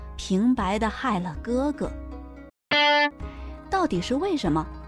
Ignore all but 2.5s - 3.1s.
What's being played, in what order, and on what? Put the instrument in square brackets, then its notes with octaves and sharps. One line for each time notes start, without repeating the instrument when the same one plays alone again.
[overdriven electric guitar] D4